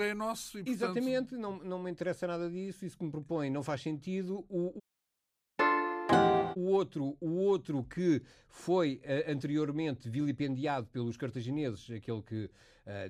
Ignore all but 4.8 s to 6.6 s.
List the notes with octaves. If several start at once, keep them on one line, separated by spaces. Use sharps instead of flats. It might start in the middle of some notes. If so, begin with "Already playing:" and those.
D4 F4 A4
E2 A2 F3 G#3 G4 F#5